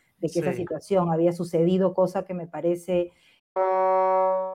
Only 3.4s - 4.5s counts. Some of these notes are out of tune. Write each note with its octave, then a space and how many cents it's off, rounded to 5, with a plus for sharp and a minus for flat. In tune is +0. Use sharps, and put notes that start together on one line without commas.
F#3 +25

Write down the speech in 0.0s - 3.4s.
de que esa situación había sucedido, cosa que me parece